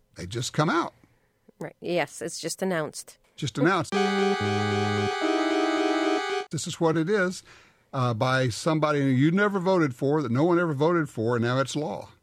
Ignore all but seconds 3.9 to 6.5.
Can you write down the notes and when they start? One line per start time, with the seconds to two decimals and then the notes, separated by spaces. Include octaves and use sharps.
3.92 G3 G4 G#4 F#5
4.40 G#2
5.21 D#4 E4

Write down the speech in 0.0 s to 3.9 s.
They just come out. Right. Yes, it's just announced. Just announced.